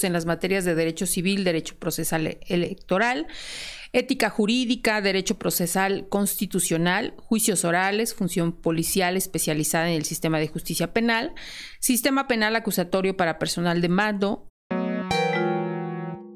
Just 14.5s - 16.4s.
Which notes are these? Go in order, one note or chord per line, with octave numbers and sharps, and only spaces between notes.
F#3 A3 B3 D#5
E3 A#4 B4 G5
G#3 F4